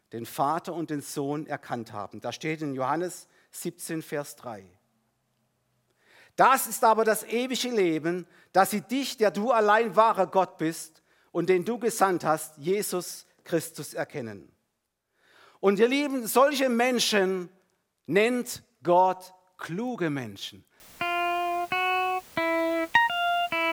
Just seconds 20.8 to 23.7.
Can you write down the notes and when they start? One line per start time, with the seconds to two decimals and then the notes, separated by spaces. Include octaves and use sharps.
21.01 F4
21.72 F#4
22.37 E4
22.95 A#5
23.10 F5
23.52 E4